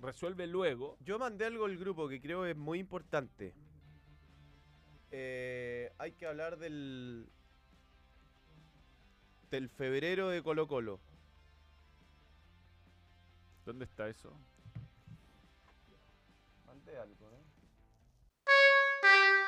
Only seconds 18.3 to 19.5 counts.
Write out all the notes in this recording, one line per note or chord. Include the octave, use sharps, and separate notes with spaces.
C#5
G4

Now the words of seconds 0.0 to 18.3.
resuelve luego. Yo mandé algo al grupo que creo es muy importante. Eh, hay que hablar del. del febrero de Colo Colo. ¿Dónde está eso? Mandé algo, ¿eh?